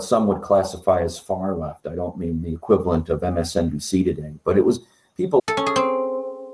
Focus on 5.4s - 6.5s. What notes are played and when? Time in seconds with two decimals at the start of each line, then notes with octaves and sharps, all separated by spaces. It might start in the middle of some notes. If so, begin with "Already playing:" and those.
5.48 A4
5.57 C#4
5.66 G#4
5.76 C4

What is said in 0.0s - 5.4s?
some would classify as far left. I don't mean the equivalent of MSNBC today, but it was people